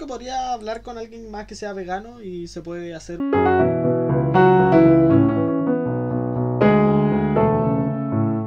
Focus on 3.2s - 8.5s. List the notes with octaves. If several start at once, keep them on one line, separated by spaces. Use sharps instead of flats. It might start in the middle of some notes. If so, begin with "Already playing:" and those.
Already playing: C#4
F#2 G#4
F#4
B2 E3 E4
B2
C#2
C#2 F#3 F#4
C#2
E3 E4
C#2
A2 C#4
C#4
E3
C#4
E3
B3
B1
B1
B1
D2 G#3 G#4
D2
D2
E1 A3 A4
C#3
C#3
A2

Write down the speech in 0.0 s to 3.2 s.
que podría hablar con alguien más que sea vegano y se puede hacer